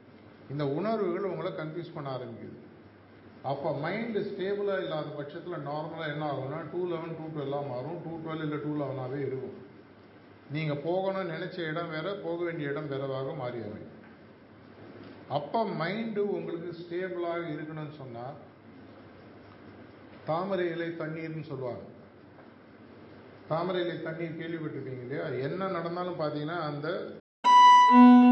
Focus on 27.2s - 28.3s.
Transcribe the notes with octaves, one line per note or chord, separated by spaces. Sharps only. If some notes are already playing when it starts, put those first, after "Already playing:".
B5
B3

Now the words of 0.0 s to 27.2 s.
இந்த உணர்வுகள் உங்களை கன்ஃபியூஸ் பண்ண ஆரம்பிக்குது. அப்போ மைண்டு ஸ்டேபிளாக இல்லாத பட்சத்தில் நார்மலாக என்ன ஆகும்னா டூ லெவன் டூ டுவெல்லாம் மாறும். டூ டுவெல் இல்லை டூ லெவனாகவே இருக்கும். நீங்கள் போகணும்னு நினச்ச இடம் வேற போக வேண்டிய இடம் வேறவாக மாறி அமையும். அப்போ மைண்டு உங்களுக்கு ஸ்டேபிளாக இருக்கணும்னு சொன்னால் தாமரை இலை தண்ணீர்னு சொல்லுவாங்க. தாமரை இலை தண்ணீர் கேள்விப்பட்டிருப்பீங்க இல்லையா? என்ன நடந்தாலும் பார்த்தீங்கன்னா அந்த